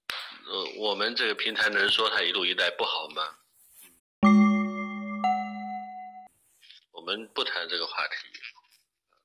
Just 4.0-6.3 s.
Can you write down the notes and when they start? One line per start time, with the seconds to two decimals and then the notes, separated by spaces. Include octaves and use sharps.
4.23 G#3 D6 C7
5.24 F#5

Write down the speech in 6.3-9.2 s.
我们不谈这个话题。